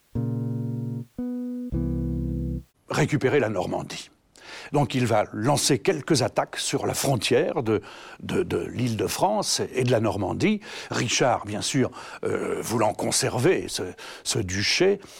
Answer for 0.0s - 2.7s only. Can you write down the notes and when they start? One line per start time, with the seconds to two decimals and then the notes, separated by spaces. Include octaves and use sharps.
0.15 A#2 C#3
1.18 B3
1.72 C2 E3 B3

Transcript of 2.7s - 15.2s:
récupérer la Normandie. Donc il va lancer quelques attaques sur la frontière de, l'île de France et de la Normandie. Richard, bien sûr, euh, voulant conserver ce, duché,